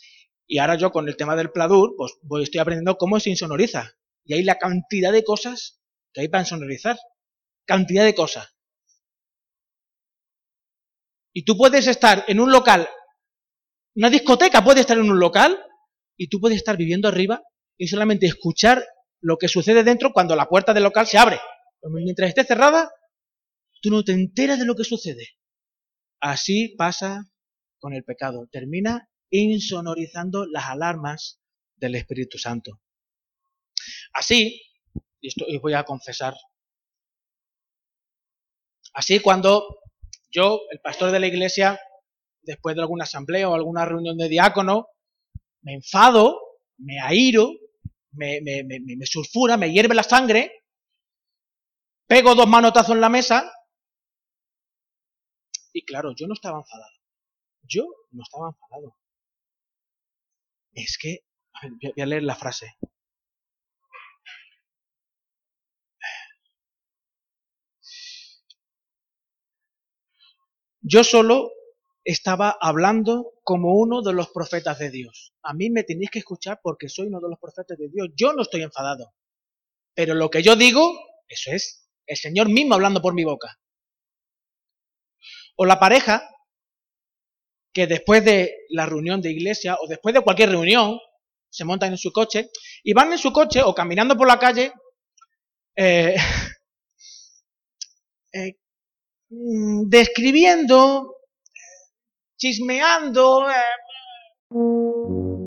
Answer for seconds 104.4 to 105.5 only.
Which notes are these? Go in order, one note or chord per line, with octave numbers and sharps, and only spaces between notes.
A#3
F#2